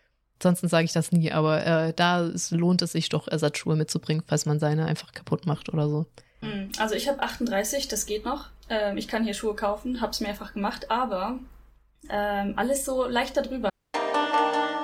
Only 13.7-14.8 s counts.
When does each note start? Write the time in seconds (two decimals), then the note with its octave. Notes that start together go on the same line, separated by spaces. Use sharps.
13.94 C3 G3 A#3 D#4
14.14 D4
14.33 D#3 A#3 D4
14.53 D4